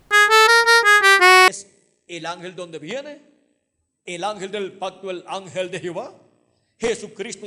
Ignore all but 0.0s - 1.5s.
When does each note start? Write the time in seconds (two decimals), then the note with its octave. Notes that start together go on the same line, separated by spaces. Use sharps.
0.12 G#4
0.30 A4
0.48 A#4
0.66 A#4
0.85 G#4
1.03 G4
1.21 F#4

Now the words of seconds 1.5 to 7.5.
es el ángel donde viene, el ángel del pacto, el ángel de Jehová, Jesucristo